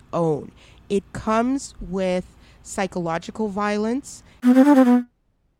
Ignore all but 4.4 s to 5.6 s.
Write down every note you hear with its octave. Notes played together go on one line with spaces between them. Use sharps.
B3
C4
D4
C4
B3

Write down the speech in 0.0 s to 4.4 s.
own. It comes with psychological violence.